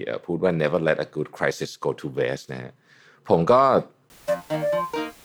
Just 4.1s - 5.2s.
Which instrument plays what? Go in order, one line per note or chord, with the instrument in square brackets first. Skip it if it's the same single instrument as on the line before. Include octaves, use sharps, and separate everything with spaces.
[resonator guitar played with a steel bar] F2 [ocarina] D5
[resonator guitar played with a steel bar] D#3 [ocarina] D#5
[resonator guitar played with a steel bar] A#3
[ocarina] D5
[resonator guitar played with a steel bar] F3
A#3 D#4 A#4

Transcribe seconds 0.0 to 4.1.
พูดว่า never let a good crisis go to waste นะฮะ ผมก็